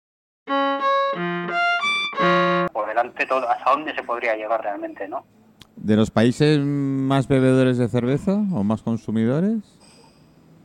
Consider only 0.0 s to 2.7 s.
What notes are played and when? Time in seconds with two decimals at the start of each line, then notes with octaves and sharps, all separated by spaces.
0.48 C#4
0.82 C#5
1.16 F3
1.51 F5
1.82 D6
2.16 F3 C#5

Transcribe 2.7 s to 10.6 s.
por delante, todo, hasta dónde se podría llegar realmente, ¿no? ¿De los países más bebedores de cerveza o más consumidores?